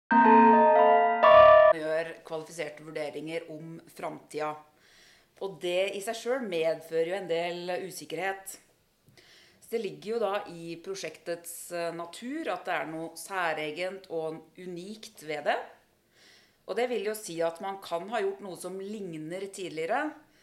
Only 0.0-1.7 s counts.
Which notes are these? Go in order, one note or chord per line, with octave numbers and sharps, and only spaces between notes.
A#3 C4 A#5 G6
A4 A5
D#5
F5 B5
D#5 E5 B5 C#6 D6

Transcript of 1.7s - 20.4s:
å gjøre kvalifiserte vurderinger om framtida. Og det i seg sjøl medfører jo en del usikkerhet. Så det ligger jo da i prosjektets eh, natur at det er noe særegent og unikt ved det. Og det vil jo si at man kan ha gjort noe som ligner tidligere,